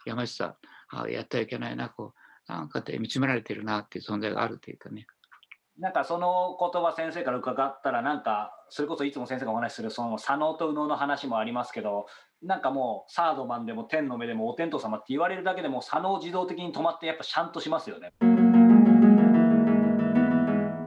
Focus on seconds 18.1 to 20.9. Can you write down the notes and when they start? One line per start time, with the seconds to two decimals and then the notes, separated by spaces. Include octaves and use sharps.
18.21 F#3 A#3
18.37 F#3 A#3
18.53 A#2 A#3
18.69 A#2 G#3
18.85 F#3 A#3
19.02 F#3 G#3
19.18 E3 A#3
19.34 E3
19.50 G#2
19.67 G#2
19.83 E3
19.99 E3
20.15 E3 B3
20.31 E3
20.47 G#2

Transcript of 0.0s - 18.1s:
山下さ、あやってはいけないな、こう、なんかで見つめられてるなっていう存在があるというかね。なんかその言葉先生から伺ったら、なんか、それこそいつも先生がお話しする、その左脳と右脳の話もありますけど、なんかもう、サードマンでも天の目でもお天道様って言われるだけでも、左脳自動的に止まって、やっぱシャンとしますよね。